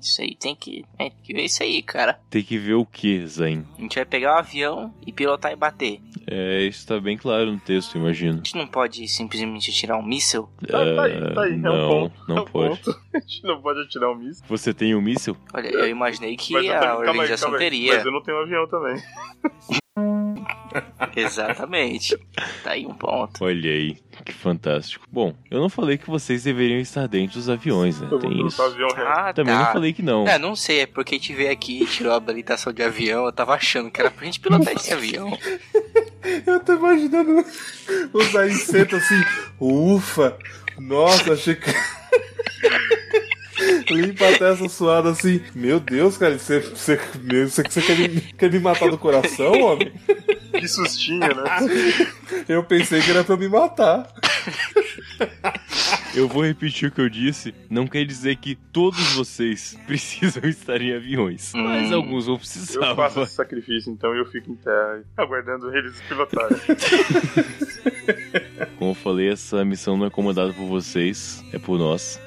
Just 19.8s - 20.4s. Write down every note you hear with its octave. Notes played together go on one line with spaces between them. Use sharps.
G#3